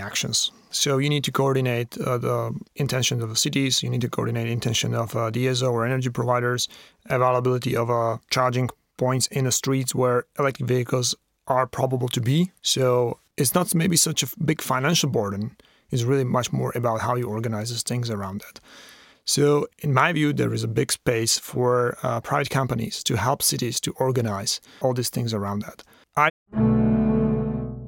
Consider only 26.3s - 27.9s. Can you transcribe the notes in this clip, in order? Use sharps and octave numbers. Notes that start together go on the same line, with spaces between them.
B1 B2 D3 G#3 A3